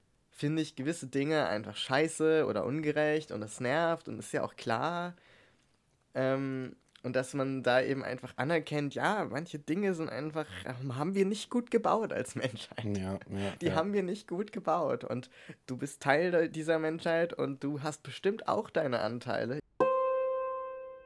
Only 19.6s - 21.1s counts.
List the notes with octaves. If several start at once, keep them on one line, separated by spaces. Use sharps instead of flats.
C5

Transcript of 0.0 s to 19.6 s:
finde ich gewisse Dinge einfach scheiße oder ungerecht und das nervt und ist ja auch klar. Ähm, und dass man da eben einfach anerkennt, ja, manche Dinge sind einfach, haben wir nicht gut gebaut als Menschheit. Ja, ja, die ja. haben wir nicht gut gebaut. Und du bist Teil dieser Menschheit und du hast bestimmt auch deine Anteile.